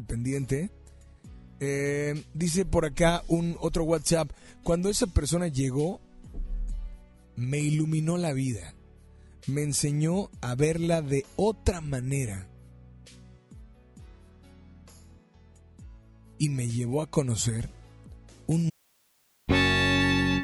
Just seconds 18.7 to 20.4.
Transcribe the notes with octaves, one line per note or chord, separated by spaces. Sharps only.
F#1 F#2 C#4 A5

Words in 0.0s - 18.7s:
pendiente. Eh, dice por acá un otro WhatsApp. Cuando esa persona llegó, me iluminó la vida. Me enseñó a verla de otra manera. Y me llevó a conocer un